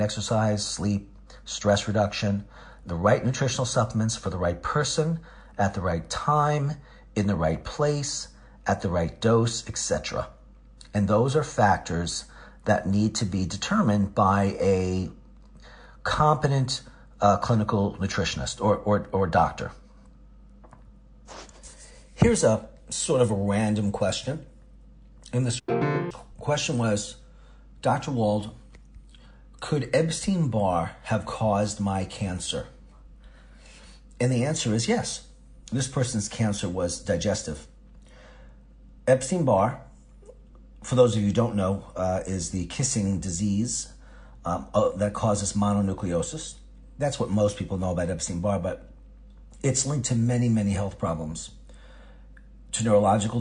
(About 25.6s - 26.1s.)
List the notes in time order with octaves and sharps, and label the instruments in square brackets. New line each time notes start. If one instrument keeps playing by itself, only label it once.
[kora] C3 A#3 D4 G4 [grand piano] F3
[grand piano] D3
F3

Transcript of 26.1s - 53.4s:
question was Dr. Wald, could Epstein Barr have caused my cancer? And the answer is yes. This person's cancer was digestive. Epstein Barr, for those of you who don't know, uh, is the kissing disease um, uh, that causes mononucleosis. That's what most people know about Epstein Barr, but it's linked to many, many health problems. To neurological